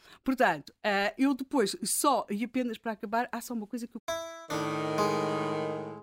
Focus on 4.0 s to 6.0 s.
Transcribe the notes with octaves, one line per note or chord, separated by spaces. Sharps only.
E4
A2 D#3 D4
G#3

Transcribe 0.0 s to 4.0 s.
Portanto, uh, eu depois, só e apenas para acabar, há só uma coisa que eu